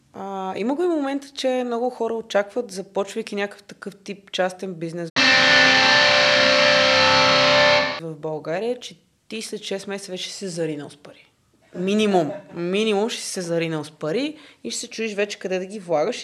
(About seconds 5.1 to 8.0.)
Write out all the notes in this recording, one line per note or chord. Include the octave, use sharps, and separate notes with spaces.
C4 D4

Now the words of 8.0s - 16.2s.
в България, че ти след 6 месеца вече се заринал с пари. Минимум. Минимум ще се заринал с пари и ще се чуеш вече къде да ги влагаш.